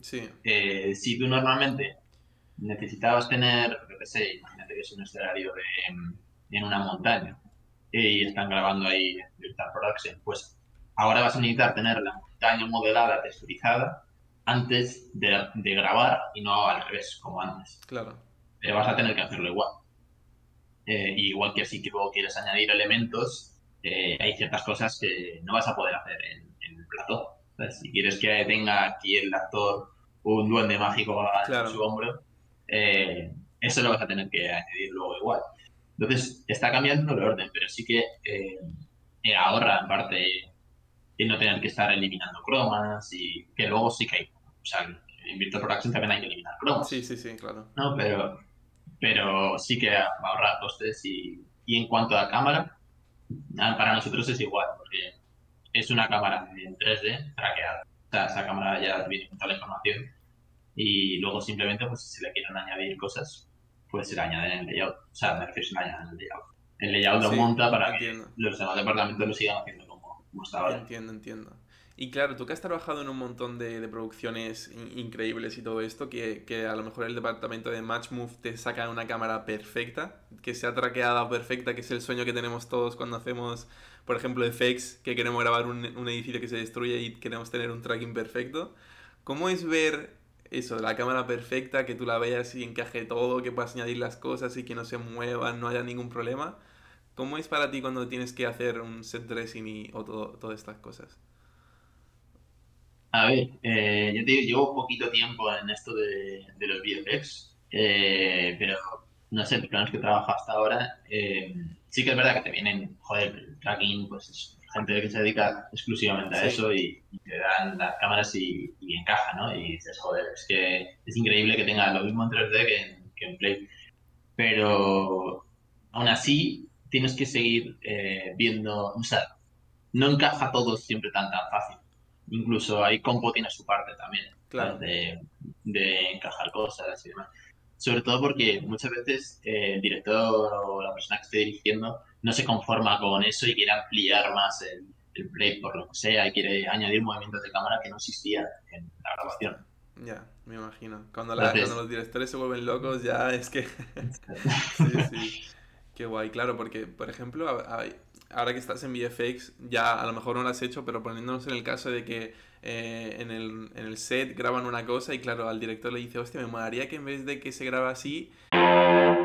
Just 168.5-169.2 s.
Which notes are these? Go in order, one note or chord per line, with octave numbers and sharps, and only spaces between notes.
F2